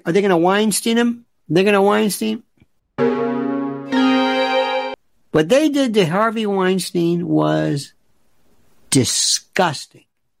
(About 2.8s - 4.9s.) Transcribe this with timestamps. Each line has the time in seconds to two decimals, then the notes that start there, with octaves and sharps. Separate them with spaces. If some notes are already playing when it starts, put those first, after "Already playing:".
2.98 C#3 B3 G4 A#4
3.92 C4 G#4 A#4 C5 G5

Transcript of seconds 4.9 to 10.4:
What they did to Harvey Weinstein was disgusting,